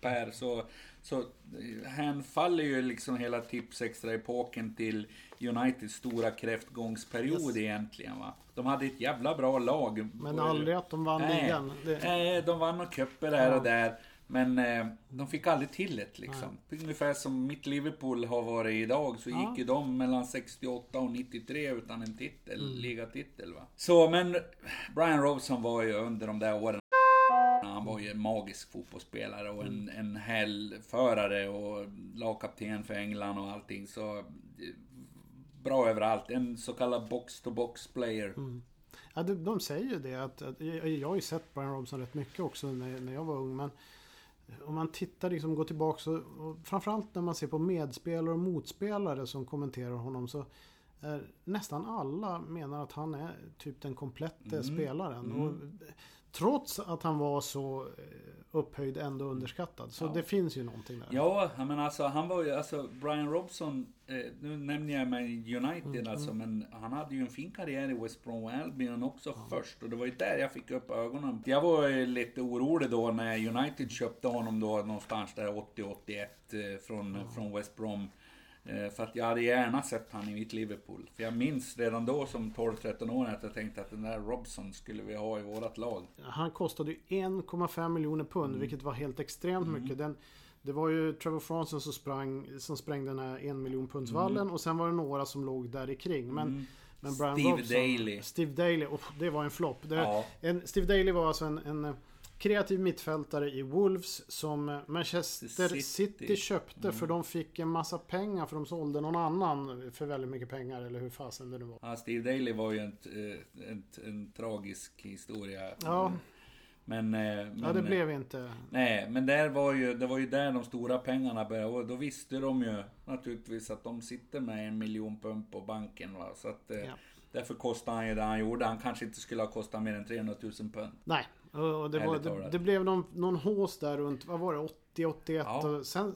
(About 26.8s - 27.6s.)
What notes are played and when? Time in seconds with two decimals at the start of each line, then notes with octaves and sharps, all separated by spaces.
26.93 C5
27.30 B3